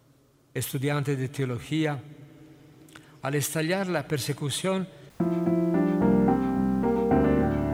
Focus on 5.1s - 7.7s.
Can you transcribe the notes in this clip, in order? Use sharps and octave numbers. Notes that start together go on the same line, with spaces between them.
F3 E4
F3 E4
G3 D4
C2 A#3
G3 C4
C2
G3 A#3
A#3
D2 C4
D4
A2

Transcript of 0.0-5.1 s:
estudiante de teología. Al estallar la persecución,